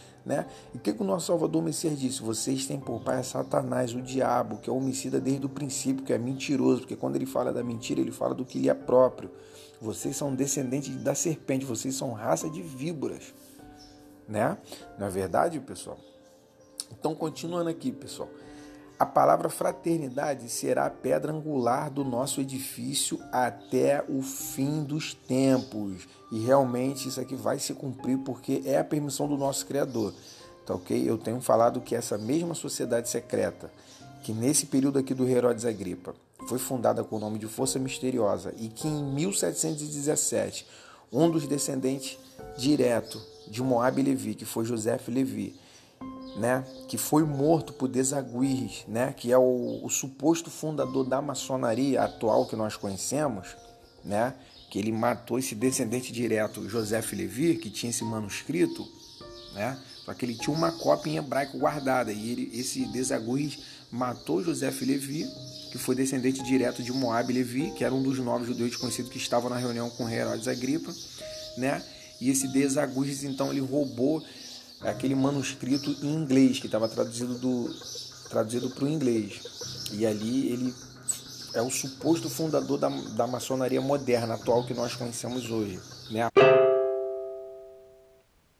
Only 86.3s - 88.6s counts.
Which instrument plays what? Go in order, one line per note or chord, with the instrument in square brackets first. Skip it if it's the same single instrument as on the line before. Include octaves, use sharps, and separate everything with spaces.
[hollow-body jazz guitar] G4 G#4 C5 E5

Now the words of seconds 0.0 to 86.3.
Né? E o que, que o nosso Salvador Messias disse? Vocês têm por pai Satanás, o diabo, que é homicida desde o princípio, que é mentiroso, porque quando ele fala da mentira, ele fala do que lhe é próprio. Vocês são descendentes da serpente, vocês são raça de víboras, né? Não é verdade, pessoal? Então, continuando aqui, pessoal. A palavra fraternidade será a pedra angular do nosso edifício até o fim dos tempos. E realmente isso aqui vai se cumprir porque é a permissão do nosso Criador. Tá ok? Eu tenho falado que essa mesma sociedade secreta, que nesse período aqui do Herodes Agripa, foi fundada com o nome de Força Misteriosa e que em 1717 um dos descendentes direto de Moab Levi, que foi José Levi, né, que foi morto por Desaguirres, né, que é o, o, suposto fundador da maçonaria atual que nós conhecemos, né, que ele matou esse descendente direto, José Levi, que tinha esse manuscrito, né, só que ele tinha uma cópia em hebraico guardada e ele, esse Desaguirres matou José Levi, que foi descendente direto de Moab Levi, que era um dos nove judeus desconhecidos que estavam na reunião com Herodes Agripa, né, e esse Desaguirres então ele roubou é aquele manuscrito em inglês que estava traduzido do traduzido para o inglês. E ali ele é o suposto fundador da, da maçonaria moderna atual que nós conhecemos hoje, né, a